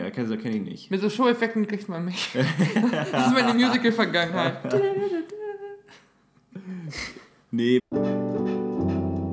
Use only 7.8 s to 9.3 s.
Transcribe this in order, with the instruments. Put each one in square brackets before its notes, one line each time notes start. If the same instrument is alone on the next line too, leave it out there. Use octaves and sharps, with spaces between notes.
[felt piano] B2 G3 D4 A4
G3 B3 F#4 A4
F#2 E3 G3 C4